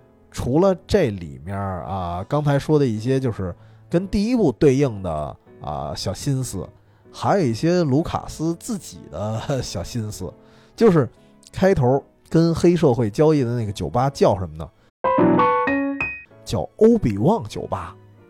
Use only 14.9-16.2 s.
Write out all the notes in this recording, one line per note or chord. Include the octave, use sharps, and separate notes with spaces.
C5 B5
B2 E3 F#3 D4
B4 A5 C#6
C#4 A#6 D#7
D#7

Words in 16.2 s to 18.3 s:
叫欧比旺酒吧，